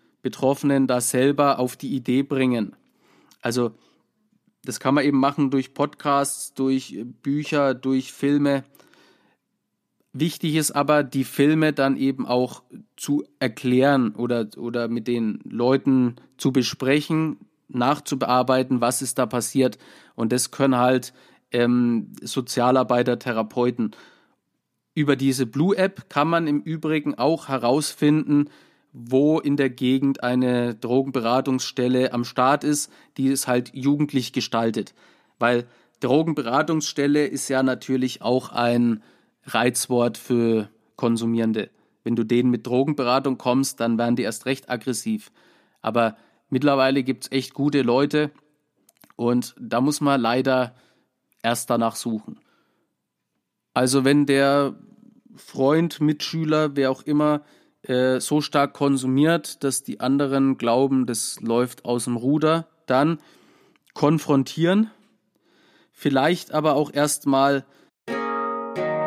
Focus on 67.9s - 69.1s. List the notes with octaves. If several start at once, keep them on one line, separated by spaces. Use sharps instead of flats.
A#3 C#4 G#4
D#3 F#3 A#3 D#4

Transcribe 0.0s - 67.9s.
Betroffenen da selber auf die Idee bringen. Also das kann man eben machen durch Podcasts, durch Bücher, durch Filme. Wichtig ist aber, die Filme dann eben auch zu erklären oder, oder mit den Leuten zu besprechen, nachzubearbeiten, was ist da passiert. Und das können halt ähm, Sozialarbeiter, Therapeuten. Über diese Blue App kann man im Übrigen auch herausfinden, wo in der Gegend eine Drogenberatungsstelle am Start ist, die es halt jugendlich gestaltet. Weil Drogenberatungsstelle ist ja natürlich auch ein Reizwort für Konsumierende. Wenn du denen mit Drogenberatung kommst, dann werden die erst recht aggressiv. Aber mittlerweile gibt's echt gute Leute und da muss man leider erst danach suchen. Also wenn der Freund, Mitschüler, wer auch immer, äh, so stark konsumiert, dass die anderen glauben, das läuft aus dem Ruder, dann konfrontieren, vielleicht aber auch erstmal